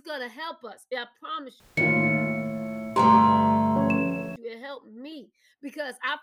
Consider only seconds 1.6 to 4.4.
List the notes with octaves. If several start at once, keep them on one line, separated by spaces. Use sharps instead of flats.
A2 D#3 A#3 F4 C#7
G2 D3 A3 G4 A#5 C6
F3 C#4 C#5
E7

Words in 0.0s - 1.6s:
going to help us. I promise